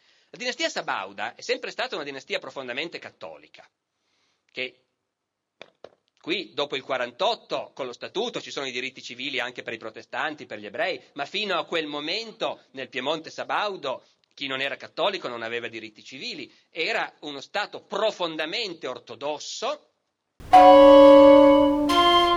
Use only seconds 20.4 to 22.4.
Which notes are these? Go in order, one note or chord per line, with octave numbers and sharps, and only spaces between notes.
D4 C#5 F#5 B5
F4 C6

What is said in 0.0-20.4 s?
La dinastia Sabauda è sempre stata una dinastia profondamente cattolica, che Qui, dopo il 48, con lo statuto ci sono i diritti civili anche per i protestanti, per gli ebrei, ma fino a quel momento nel Piemonte Sabaudo chi non era cattolico non aveva diritti civili, era uno Stato profondamente ortodosso